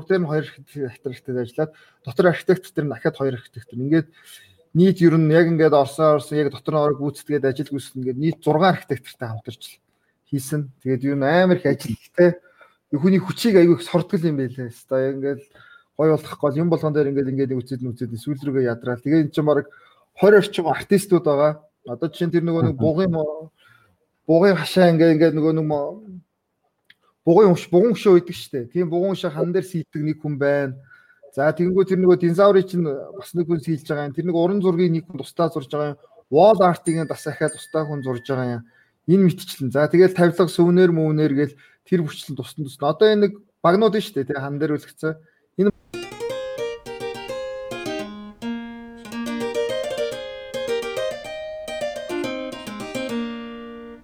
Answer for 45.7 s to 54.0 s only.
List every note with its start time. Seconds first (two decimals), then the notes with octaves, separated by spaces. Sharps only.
45.94 F4
46.03 G4
46.12 G#4
46.20 A#4
46.29 G#4 C5
46.58 A#4 D5
46.86 G4 A#4
47.00 G4 A#4
47.14 G4 A#4
47.28 G#4 C5
47.71 F4 G#4
47.86 D#4 G4
47.99 G#3
48.42 A#3
49.05 G#3
49.12 A#3
49.26 A#3 D4
49.40 G4 A#4
49.54 A#4 D5
49.69 C5 D#5
49.83 D5 F5
49.90 C5
49.98 A#4 D5
50.11 G#4 C5
50.54 G#4 C5
50.68 G4 A#4
50.82 G4 A#4
50.97 C5 D#5
51.11 D5 F5
51.24 D#5 G5
51.68 D#5 G5
51.81 D5 F5
51.96 C5 D#5
52.09 D4 F4
52.24 C4 D#4
52.52 C4 D#4
52.67 G#3 C4
52.80 D#4 G4
52.95 C4 D#4
53.09 A#3 D4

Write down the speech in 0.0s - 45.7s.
дээр нь хоёр архитектор ажиллаад дотор архитектор дээр нь дахиад хоёр архитектор. Ингээд нийт ер нь яг ингээд орсон орсон яг дотор нь орог гүйцэтгээд ажил гүйцэтгэн ингээд нийт 6 архитектортай хамтарч хийсэн. Тэгээд юу амар их ажилттай. Хүний хүчийг аягүй сордгол юм байлээ. Одоо ингээд гой болох гол юм болгон дээр ингээд ингээд үцэд нүцэд сүүл рүүгээ ядраал. Тэгээд эн чинь баг 20 орчим артистууд байгаа. Одоо жишээ нь тэр нөгөө нэг бугын бугын хашаа ингээд ингээд нөгөө нэг бугуун ууш бугуун өшөө үйдэг штэ. Тийм бугуун өшөө хан дээр сийдэг нэг хүн байна. За тэгэнгүүт тэр нөгөө динозаврын чинь бас нэг хүн сийлж байгаа юм. Тэр нэг уран зургийг нэг хүн тустаа зурж байгаа юм. Wall art-ыг бас ахаад тустаа хүн зурж байгаа юм. Энэ мэтчлэн. За тэгэл тавилга сүүнээр мөвнөр гэл тэр бүчлэн тусдан тусна. Одоо энэ нэг багнууд нь штэ. Тэгээ хан дээр үлгцэн. Энэ